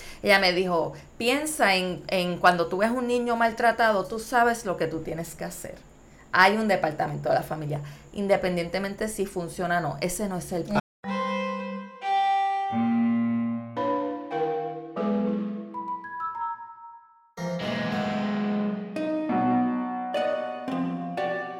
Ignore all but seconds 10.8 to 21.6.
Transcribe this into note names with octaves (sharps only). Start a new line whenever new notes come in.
G3 B4 C5
G4
A#2
D4 E4 B4 C#5 F5 B5
D#3 E4 A#4 F5 G5
F#3 G#3 B3 G#4 A4 B4
E4
B5
B5
G#6
E6
A#5
E3 F3 A#4
F#2 B2 E3 G#3 A#3
D#3 A3 B3
D#4
B2 F#3
D5 D#5 F#5
F3 C4
F#4 G4 D5